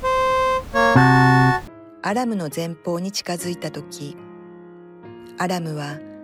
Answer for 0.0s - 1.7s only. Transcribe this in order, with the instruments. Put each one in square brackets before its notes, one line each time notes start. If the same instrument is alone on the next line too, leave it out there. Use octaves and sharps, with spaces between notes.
[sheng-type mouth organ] C5
A#3 C#5
[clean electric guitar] C3 [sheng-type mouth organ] F#4 A5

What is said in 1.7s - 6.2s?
アラムの前方に近づいた時、アラムは